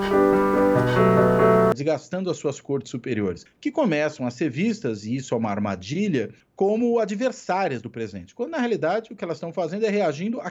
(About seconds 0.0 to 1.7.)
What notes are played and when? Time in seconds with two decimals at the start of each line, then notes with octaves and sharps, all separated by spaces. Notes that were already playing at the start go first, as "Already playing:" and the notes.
Already playing: G3
0.11 B3 D4 G4
0.33 G3
0.53 B3 D4 G4
0.75 B2
0.96 F#3 A3
1.17 B2
1.39 F#3 A3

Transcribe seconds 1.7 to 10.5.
desgastando as suas cortes superiores, que começam a ser vistas, e isso é uma armadilha, como adversárias do presidente, quando na realidade o que elas estão fazendo é reagindo a